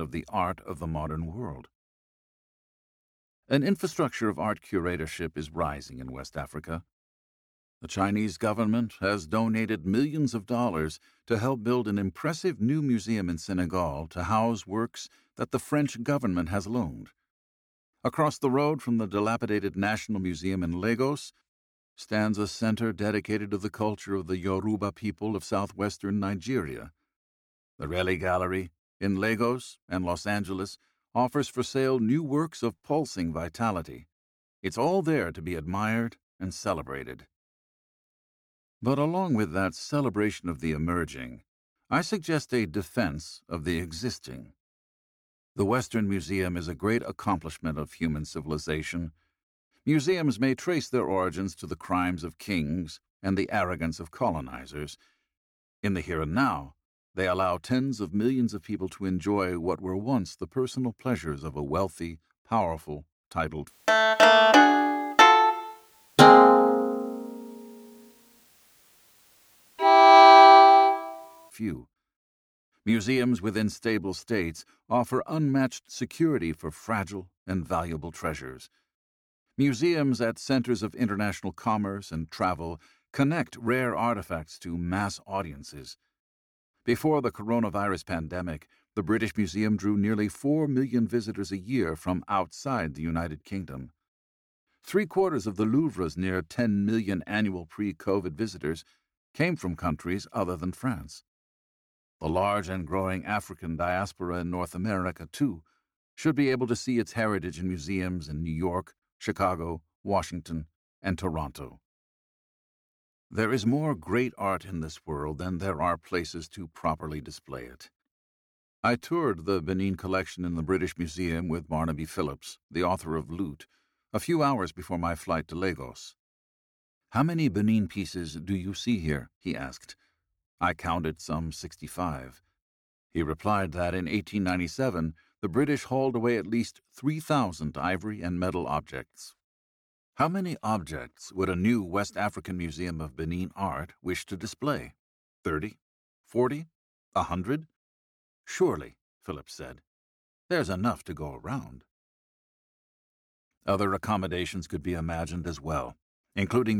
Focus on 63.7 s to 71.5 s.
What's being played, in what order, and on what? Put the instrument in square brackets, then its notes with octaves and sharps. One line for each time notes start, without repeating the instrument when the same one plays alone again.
[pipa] A3
A3 A#3
D4 F#4 G#4
F4 F#4 A4
[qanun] G#3 A#3 C4
[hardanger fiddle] E4 [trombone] G4